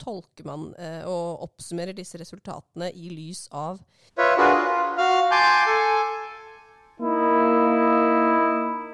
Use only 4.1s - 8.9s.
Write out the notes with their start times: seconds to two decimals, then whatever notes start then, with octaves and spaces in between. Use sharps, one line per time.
4.18 F4 B4 C#5 E5
4.38 D4 F4 F#4 G#4 A#4 B4
4.56 F4
4.98 F#4 F5 F6
5.31 G#5 A5 C6 D6 G6
5.67 A4 G#5
7.01 A#3 D#4 E4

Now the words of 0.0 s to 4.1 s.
tolker man og oppsummerer disse resultatene i lys av